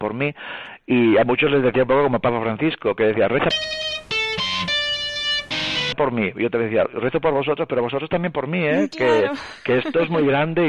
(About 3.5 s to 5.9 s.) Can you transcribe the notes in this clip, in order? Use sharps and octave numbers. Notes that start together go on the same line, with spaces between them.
D#5
A4
F#2 C6
D5
C4 D#4
D2 B4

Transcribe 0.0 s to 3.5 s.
por mí. Y a muchos les decía un poco como Papa Francisco, que decía, reza